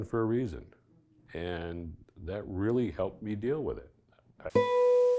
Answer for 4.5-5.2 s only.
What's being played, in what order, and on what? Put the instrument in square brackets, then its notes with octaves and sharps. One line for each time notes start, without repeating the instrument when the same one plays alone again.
[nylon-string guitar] B4